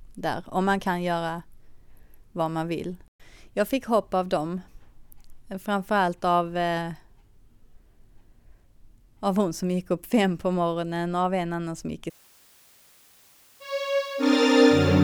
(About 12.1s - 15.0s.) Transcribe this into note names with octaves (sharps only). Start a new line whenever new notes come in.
C#5
C4 D4 A#4 D#6 F6 A6
F#2 D3 F#3